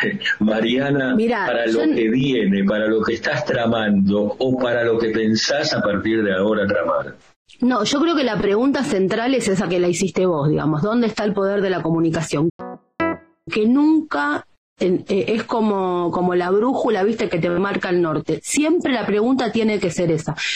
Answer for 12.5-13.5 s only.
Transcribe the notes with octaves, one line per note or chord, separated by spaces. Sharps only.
F#3 B3
F#2 E4